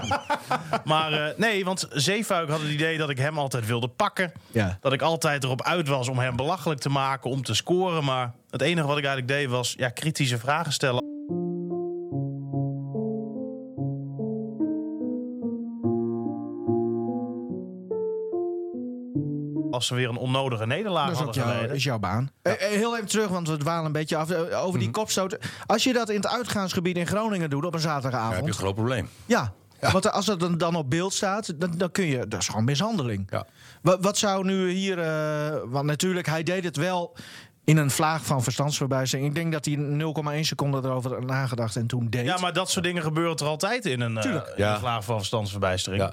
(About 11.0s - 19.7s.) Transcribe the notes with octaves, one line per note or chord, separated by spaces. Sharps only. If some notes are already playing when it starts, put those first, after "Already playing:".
Already playing: D4
F3
F4
C#3
C#3
A3
C4
C#3
A3
D#4
B3
A#3
A#2
D4
A#2
B3
F#3
A4
F4
B3
D3
D#4